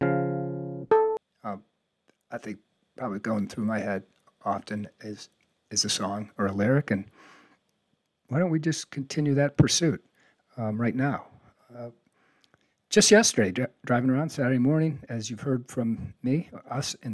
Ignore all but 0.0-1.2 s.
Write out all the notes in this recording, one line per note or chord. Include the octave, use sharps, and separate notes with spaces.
C#3 F3 F5
A4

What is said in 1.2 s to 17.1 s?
uh, I think probably going through my head often is is a song or a lyric, and why don't we just continue that pursuit um, right now? Uh, just yesterday, dri- driving around Saturday morning, as you've heard from me, us in